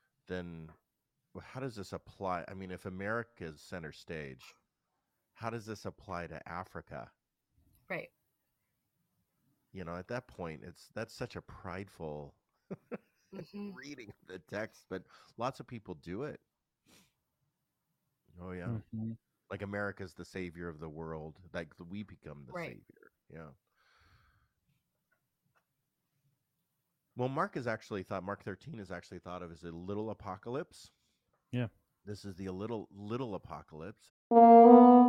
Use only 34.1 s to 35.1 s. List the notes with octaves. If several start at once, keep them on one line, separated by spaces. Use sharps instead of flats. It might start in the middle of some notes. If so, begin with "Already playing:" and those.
A#3
B3